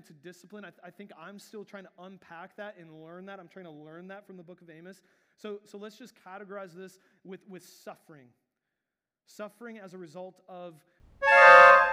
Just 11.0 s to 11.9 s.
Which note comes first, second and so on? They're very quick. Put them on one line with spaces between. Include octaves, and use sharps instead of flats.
C#5 A5 F5 D#5 C5